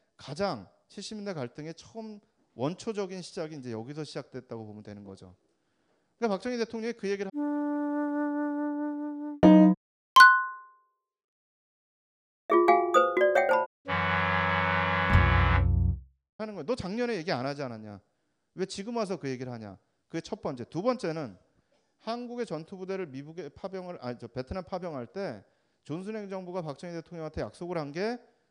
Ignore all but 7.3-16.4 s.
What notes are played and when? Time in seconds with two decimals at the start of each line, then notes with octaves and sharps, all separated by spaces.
7.34 D4
9.43 F#3 D#4
10.16 C6 F#6
12.50 F4 G#4 E5
12.68 F#4 G#4 F5 G5 G#5
12.94 B4 C5 D#6
13.17 F#4 D5
13.35 C#5 E5 F#5 G5
13.49 C5 A5 B5
13.87 F#2 E3 F#3
15.10 B1 F2